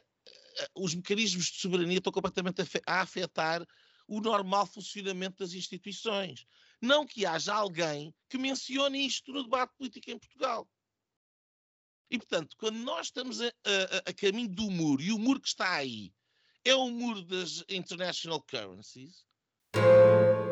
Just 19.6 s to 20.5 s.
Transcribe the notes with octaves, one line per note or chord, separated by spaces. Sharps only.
A2 F3 G#3